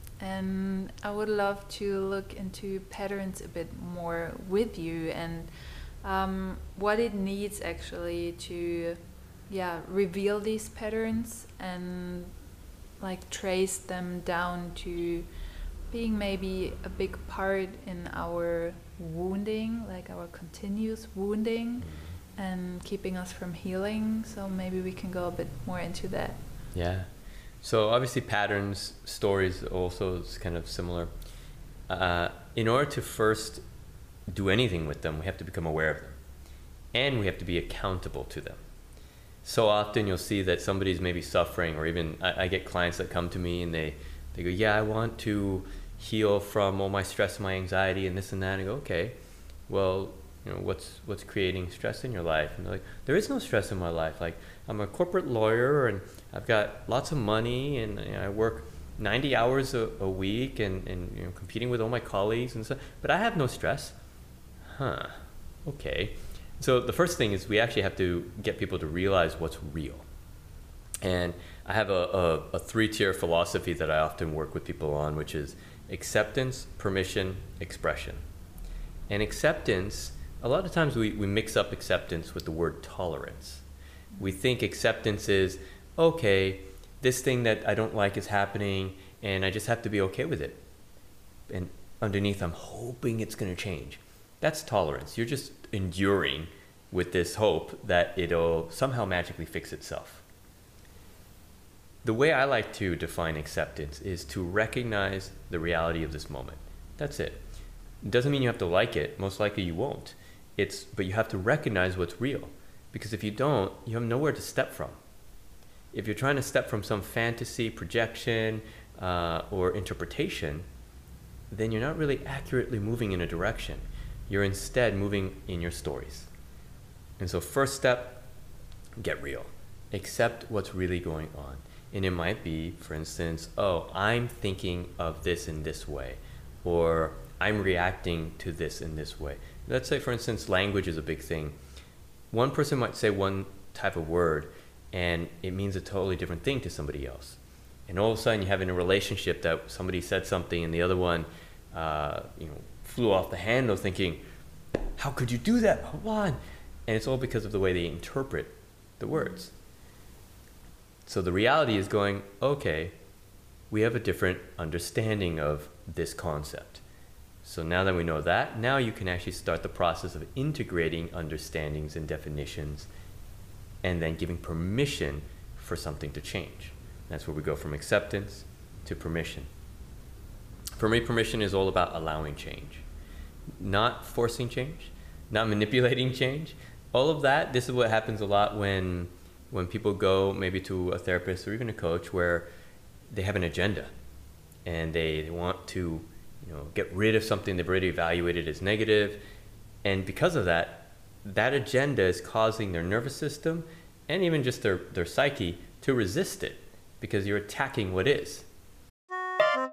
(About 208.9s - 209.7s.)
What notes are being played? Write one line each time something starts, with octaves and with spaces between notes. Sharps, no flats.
F#4
D5 D#5 F5 C6
C4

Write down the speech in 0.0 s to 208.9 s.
And I would love to look into patterns a bit more with you and um, what it needs actually to yeah reveal these patterns and like trace them down to being maybe a big part in our wounding like our continuous wounding and keeping us from healing so maybe we can go a bit more into that yeah so obviously patterns stories also is kind of similar uh, in order to first do anything with them, we have to become aware of them. And we have to be accountable to them. So often you'll see that somebody's maybe suffering, or even I, I get clients that come to me and they, they go, Yeah, I want to heal from all my stress my anxiety and this and that. And I go, Okay, well, you know, what's what's creating stress in your life? And they're like, There is no stress in my life. Like I'm a corporate lawyer and I've got lots of money and you know, I work 90 hours a, a week and, and you know, competing with all my colleagues and stuff, but I have no stress. Huh. Okay. So the first thing is we actually have to get people to realize what's real. And I have a, a, a three tier philosophy that I often work with people on, which is acceptance, permission, expression. And acceptance, a lot of times we, we mix up acceptance with the word tolerance. We think acceptance is, okay, this thing that I don't like is happening, and I just have to be okay with it. And underneath, I'm hoping it's going to change. That's tolerance. You're just enduring with this hope that it'll somehow magically fix itself. The way I like to define acceptance is to recognize the reality of this moment. That's it. It doesn't mean you have to like it. Most likely you won't. It's but you have to recognize what's real. Because if you don't, you have nowhere to step from. If you're trying to step from some fantasy, projection, uh, or interpretation, then you're not really accurately moving in a direction. You're instead moving in your stories. And so, first step, get real. Accept what's really going on. And it might be, for instance, oh, I'm thinking of this in this way, or I'm reacting to this in this way. Let's say, for instance, language is a big thing. One person might say one type of word, and it means a totally different thing to somebody else. And all of a sudden, you have in a relationship that somebody said something, and the other one, uh, you know, flew off the handle, thinking, "How could you do that, Come on!" And it's all because of the way they interpret the words. So the reality is going, okay, we have a different understanding of this concept. So now that we know that, now you can actually start the process of integrating understandings and definitions and then giving permission for something to change. That's where we go from acceptance to permission. For me, permission is all about allowing change, not forcing change, not manipulating change. All of that, this is what happens a lot when when people go maybe to a therapist or even a coach where they have an agenda and they want to you know get rid of something they've already evaluated as negative and because of that that agenda is causing their nervous system and even just their, their psyche to resist it because you're attacking what is